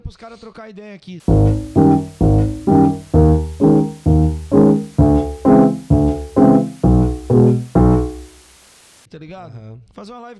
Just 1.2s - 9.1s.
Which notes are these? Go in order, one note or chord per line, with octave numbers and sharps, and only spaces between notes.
G#1
F#2 D#3 G3
G#1
F#2 D#3 G3
D#2
D#3 G#3 C#4
D#2
D#3 G#3 C#4
D2
C#3 E3 G#3 C4
D2
C#3 E3 G#3 C4
B1
B2 G#3
B1